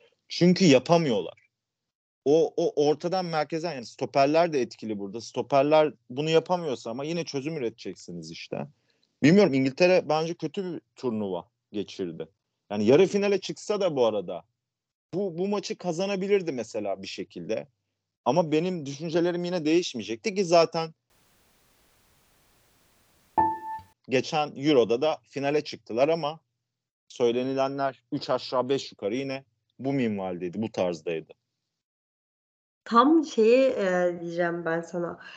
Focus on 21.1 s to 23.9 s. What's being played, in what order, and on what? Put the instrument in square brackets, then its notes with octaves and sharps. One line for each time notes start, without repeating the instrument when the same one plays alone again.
[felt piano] A5